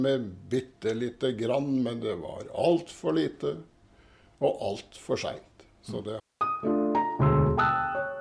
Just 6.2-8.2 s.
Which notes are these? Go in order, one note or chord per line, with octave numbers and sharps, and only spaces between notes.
D#6
A3 D4 F4
A#5
E1 D2 G#4 C6 E6
G5 A5 D#6 E6 F#6
C#5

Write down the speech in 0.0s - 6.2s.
med bitte lite grann, men det var altfor lite og altfor seint. Så det